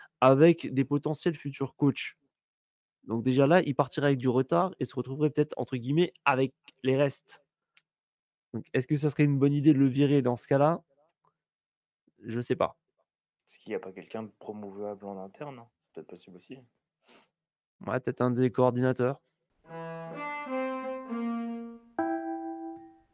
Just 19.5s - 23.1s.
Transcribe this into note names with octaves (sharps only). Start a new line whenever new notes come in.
E3
D4
C4
A#3
E4 G5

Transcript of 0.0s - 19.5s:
avec des potentiels futurs coachs. Donc déjà là, il partirait avec du retard et se retrouverait peut-être entre guillemets avec les restes. Donc est-ce que ça serait une bonne idée de le virer dans ce cas-là? Je sais pas. Est-ce qu'il n'y a pas quelqu'un de promouvable en interne hein C'est peut-être possible aussi. Ouais, peut-être un des coordinateurs,